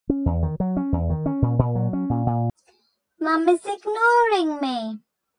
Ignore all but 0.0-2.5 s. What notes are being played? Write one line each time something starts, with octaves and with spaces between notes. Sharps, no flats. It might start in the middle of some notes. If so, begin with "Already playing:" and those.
C#4
E2
D#3
F#3
C#4
E2
D#3
C#4
A#2
A#2
F#3
C#4
A#2
A#2